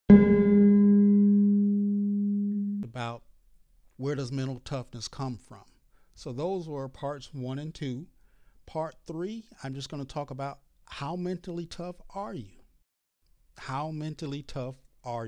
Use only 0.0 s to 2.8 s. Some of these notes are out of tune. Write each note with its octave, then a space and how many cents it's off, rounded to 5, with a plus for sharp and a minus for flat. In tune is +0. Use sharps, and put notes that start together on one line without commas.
G#3 -35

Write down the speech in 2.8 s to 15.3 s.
about where does mental toughness come from. So those were parts one and two. Part three, I'm just going to talk about how mentally tough are you? How mentally tough are